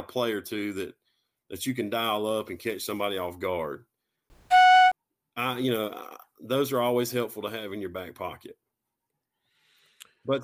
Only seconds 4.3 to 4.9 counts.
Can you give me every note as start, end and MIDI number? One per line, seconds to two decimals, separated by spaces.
4.51 4.87 78